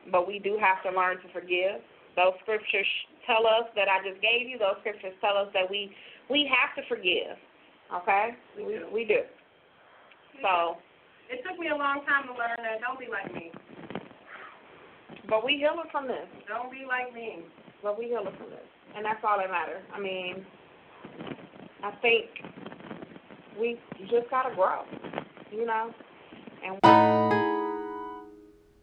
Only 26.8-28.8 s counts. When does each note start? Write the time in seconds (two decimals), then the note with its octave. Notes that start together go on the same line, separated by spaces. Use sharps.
26.84 A2 D#4 A4 F#5 A#5 B5
27.31 G#4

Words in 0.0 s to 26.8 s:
But we do have to learn to forgive. Those scriptures tell us that I just gave you. Those scriptures tell us that we we have to forgive. Okay? We we, do. we do. So, It took me a long time to learn that. Don't be like me. but we healing from this. Don't be like me. But we healing from this, and that's all that matters. I mean, I think we just gotta grow, you know. And